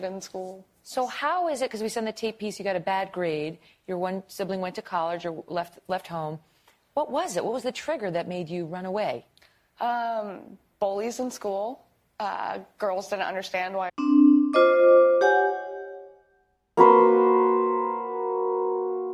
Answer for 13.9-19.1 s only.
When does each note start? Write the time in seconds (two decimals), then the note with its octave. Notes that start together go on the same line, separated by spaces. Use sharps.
13.98 C4 D4
14.53 F4 C5 D#5 D6
15.21 G4 C#5 F#5 G#5
16.77 A#3 F#4 B4 C5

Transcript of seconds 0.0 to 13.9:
in school. So how is it? Because we send the tape piece. You got a bad grade. Your one sibling went to college or left left home. What was it? What was the trigger that made you run away? Um, bullies in school. Uh, girls didn't understand why